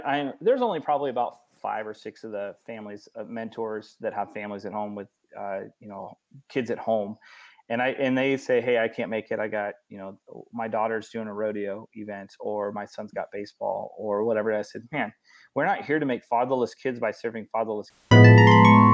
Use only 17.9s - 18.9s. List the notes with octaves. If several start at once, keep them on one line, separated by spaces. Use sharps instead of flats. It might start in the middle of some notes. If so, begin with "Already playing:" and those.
A2 F3 G#3 B3 B5
A5
A#5
C6
B5
C#6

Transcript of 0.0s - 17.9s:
I there's only probably about five or six of the families uh, mentors that have families at home with uh, you know kids at home. And i and they say hey i can't make it. I got you know my daughter's doing a rodeo event or my son's got baseball or whatever. I said man we're not here to make fatherless kids by serving fatherless